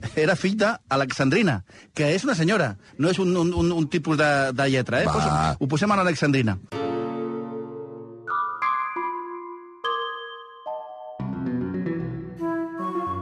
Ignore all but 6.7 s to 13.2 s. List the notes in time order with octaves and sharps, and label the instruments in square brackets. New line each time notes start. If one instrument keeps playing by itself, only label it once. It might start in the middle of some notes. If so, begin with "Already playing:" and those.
[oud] A#2 [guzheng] C#3 A4
[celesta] B5 D6 D#6 F6 F#6
C6 D6 D#6 G#6 C7 D7
F4 B5 C6
A#4 C6 D6 D#6 G#6 G7
D#5 F#5 A5
[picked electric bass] C2
F2
B2
F#2
F#3
E3
B1
[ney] E4
[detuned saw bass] F#3 [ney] C#6
[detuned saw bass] F4
F#2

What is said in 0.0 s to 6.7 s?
era fill d'Alexandrina, que és una senyora, no és un, un, un, un tipus de, de lletra, eh? Va. Pues, ho posem a l'Alexandrina.